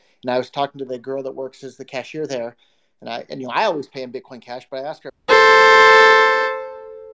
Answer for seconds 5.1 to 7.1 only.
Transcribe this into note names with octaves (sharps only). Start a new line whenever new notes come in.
A4 C5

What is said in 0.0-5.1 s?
And I was talking to the girl that works as the cashier there, and I and you know I always pay in Bitcoin Cash, but I asked her